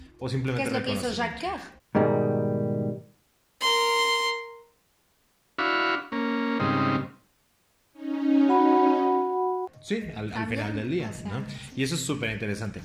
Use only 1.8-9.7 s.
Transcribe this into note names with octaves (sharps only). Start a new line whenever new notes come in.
G#2 B2 D#3 G3
A#4 C6
D4 E4 F#4 F5 B5 C#6
A#3 C#4
G#2 C#3 G3 C4 D#4
C#4 D#4
F#4 F#5 B5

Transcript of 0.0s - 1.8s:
o simplemente... ¿Qué es lo que hizo Jacques